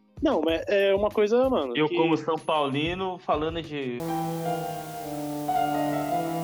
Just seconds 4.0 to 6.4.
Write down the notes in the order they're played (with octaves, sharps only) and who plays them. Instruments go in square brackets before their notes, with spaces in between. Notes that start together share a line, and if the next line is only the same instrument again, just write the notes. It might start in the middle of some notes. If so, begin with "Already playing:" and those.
Already playing: [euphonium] E3
[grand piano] G5
[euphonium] D#3 [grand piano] F5
[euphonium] D3
[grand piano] F#5
[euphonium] D3 [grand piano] F5
[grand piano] D#5
E5
[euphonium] E3 [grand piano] F5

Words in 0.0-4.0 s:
Não, mas é uma coisa, mano, Eu, que como São Paulino, falando de.